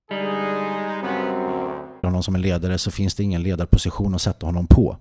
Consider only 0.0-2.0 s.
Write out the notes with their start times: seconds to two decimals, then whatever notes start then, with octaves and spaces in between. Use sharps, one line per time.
0.11 D3 G3 G#3 D#4 G#4
1.03 F#2 C#3 G#3 B3 C4
1.45 D2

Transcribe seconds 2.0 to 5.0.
honom som en ledare så finns det ingen ledarposition att sätta honom på.